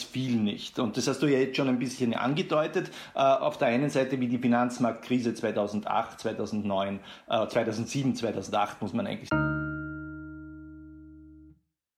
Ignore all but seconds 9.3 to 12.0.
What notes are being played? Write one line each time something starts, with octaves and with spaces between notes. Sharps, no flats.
D2 D#4 F6